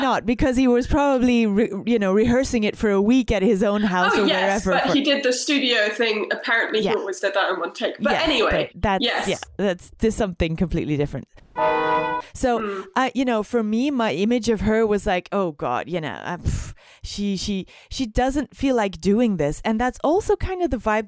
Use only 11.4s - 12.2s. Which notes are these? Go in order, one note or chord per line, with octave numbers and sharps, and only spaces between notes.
D#3 B4 D#5 A5